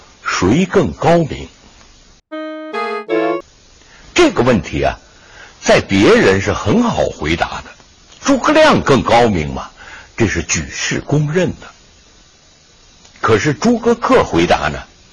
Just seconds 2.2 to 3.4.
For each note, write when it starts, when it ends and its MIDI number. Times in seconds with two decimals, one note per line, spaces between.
2.32 2.70 63
2.73 3.00 57
2.73 2.96 58
2.73 2.96 68
3.09 3.34 52
3.09 3.32 64
3.09 3.34 65
3.09 3.34 69
3.09 3.38 73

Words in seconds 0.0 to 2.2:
谁更高明？”